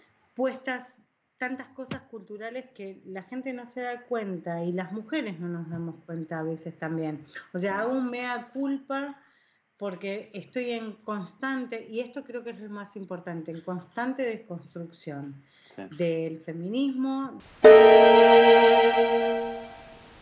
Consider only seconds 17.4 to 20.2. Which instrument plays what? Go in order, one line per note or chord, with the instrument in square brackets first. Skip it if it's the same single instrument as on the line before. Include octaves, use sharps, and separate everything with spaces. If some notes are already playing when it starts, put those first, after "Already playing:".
[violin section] A#3 E5 G5 [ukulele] A4 D#5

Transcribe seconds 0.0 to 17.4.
puestas tantas cosas culturales que la gente no se da cuenta y las mujeres no nos damos cuenta a veces también. O sea, aún me da culpa porque estoy en constante, y esto creo que es lo más importante, en constante desconstrucción del feminismo,